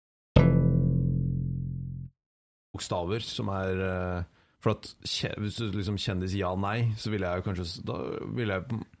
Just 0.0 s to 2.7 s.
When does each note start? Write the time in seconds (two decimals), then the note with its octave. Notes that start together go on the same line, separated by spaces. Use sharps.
0.36 F1 E3